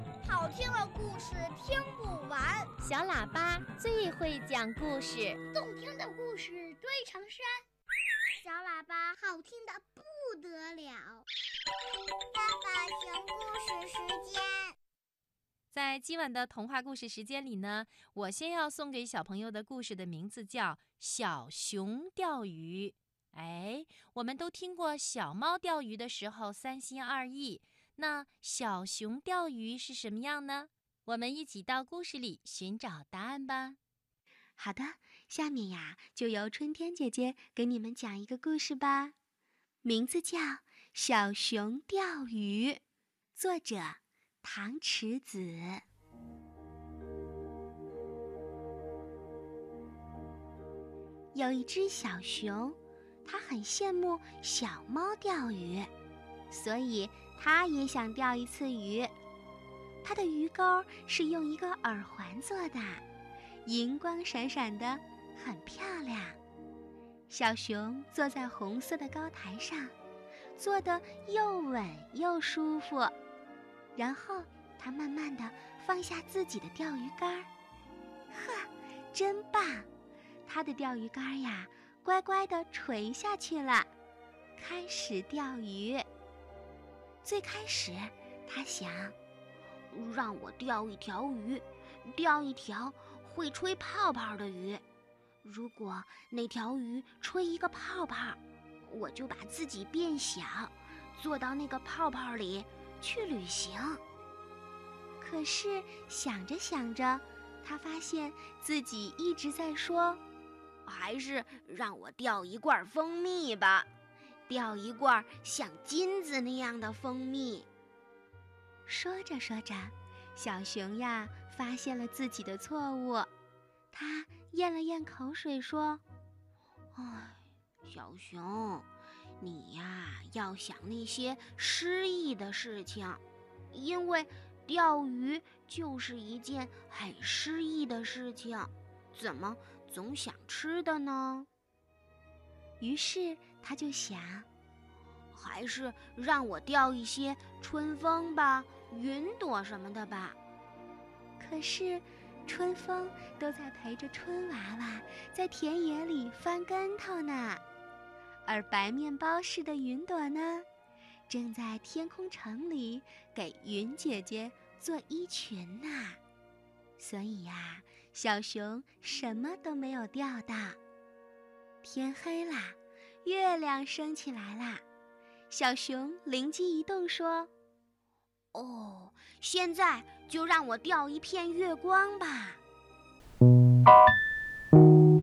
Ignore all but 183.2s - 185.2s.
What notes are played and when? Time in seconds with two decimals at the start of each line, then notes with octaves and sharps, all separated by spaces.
183.41 B2
183.86 D#5 F#5 B5 C6 D6
184.07 A6
184.73 D#3 F#4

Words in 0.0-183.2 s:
好听的故事听不完。小喇叭最会讲故事，动听的故事堆成山。小喇叭好听的不得了。爸爸熊故事时间，在今晚的童话故事时间里呢，我先要送给小朋友的故事的名字叫《小熊钓鱼》。哎，我们都听过小猫钓鱼的时候三心二意，那小熊钓鱼是什么样呢？我们一起到故事里寻找答案吧。好的，下面呀，就由春天姐姐给你们讲一个故事吧，名字叫《小熊钓鱼》，作者唐池子。有一只小熊，它很羡慕小猫钓鱼，所以它也想钓一次鱼。它的鱼钩是用一个耳环做的。银光闪闪的，很漂亮。小熊坐在红色的高台上，坐得又稳又舒服。然后，它慢慢的放下自己的钓鱼竿儿，呵，真棒！它的钓鱼竿儿呀，乖乖地垂下去了，开始钓鱼。最开始，它想，让我钓一条鱼，钓一条。会吹泡泡的鱼，如果那条鱼吹一个泡泡，我就把自己变小，坐到那个泡泡里去旅行。可是想着想着，他发现自己一直在说：“还是让我钓一罐蜂蜜吧，钓一罐像金子那样的蜂蜜。”说着说着。小熊呀，发现了自己的错误，他咽了咽口水说：“哎，小熊，你呀要想那些诗意的事情，因为钓鱼就是一件很诗意的事情，怎么总想吃的呢？”于是他就想，还是让我钓一些春风吧。云朵什么的吧，可是春风都在陪着春娃娃在田野里翻跟头呢，而白面包似的云朵呢，正在天空城里给云姐姐做衣裙呢。所以呀，小熊什么都没有钓到。天黑啦，月亮升起来啦，小熊灵机一动说。哦，现在就让我钓一片月光吧！